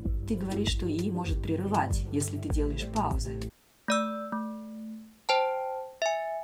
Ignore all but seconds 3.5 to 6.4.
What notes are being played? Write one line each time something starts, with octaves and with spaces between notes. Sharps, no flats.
A3 D5 E6
A3
C5 G5 A5
E5 G#5